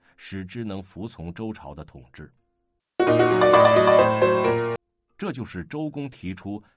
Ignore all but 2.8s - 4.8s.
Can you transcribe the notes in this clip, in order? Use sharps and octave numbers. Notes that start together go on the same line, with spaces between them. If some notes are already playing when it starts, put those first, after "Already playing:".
F#4
A#2 D#4
F#4
F#3
D5
A2 D5
D#5
D5
F#3 D#5
D5
A2 C5
F#3 C5
A#2 A#4